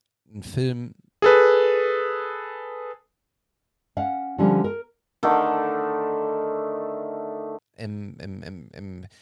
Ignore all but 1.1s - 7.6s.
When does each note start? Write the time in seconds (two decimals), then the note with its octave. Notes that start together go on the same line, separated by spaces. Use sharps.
1.22 G#4 A4 B4
3.97 C#4 F5 F#5
4.38 D3 F3 G3 C#4
4.64 A#4
5.23 D3 D#3 A3 A4